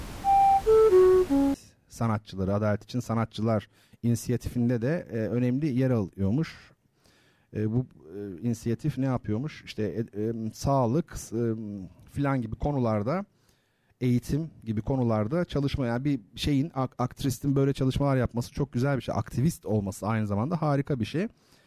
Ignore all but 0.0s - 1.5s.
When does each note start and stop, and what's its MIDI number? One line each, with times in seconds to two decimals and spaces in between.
0.24 0.57 79
0.66 0.88 69
0.90 1.22 66
1.29 1.51 61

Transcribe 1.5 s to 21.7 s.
sanatçıları, adalet için sanatçılar inisiyatifinde de e, önemli yer alıyormuş. E, bu e, inisiyatif ne yapıyormuş? İşte e, e, sağlık e, filan gibi konularda eğitim gibi konularda çalışma yani bir şeyin aktristin böyle çalışmalar yapması çok güzel bir şey. Aktivist olması aynı zamanda harika bir şey.